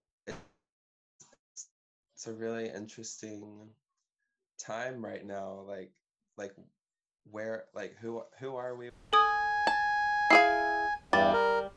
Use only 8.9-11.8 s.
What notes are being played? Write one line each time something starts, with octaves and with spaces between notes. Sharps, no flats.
A4 G#5 D#6
A5
E4 G#4 F5 C7
E2 G2 G3 A6
A#4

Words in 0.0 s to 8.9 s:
it, it's a really interesting time right now. Like, like where like who who are we?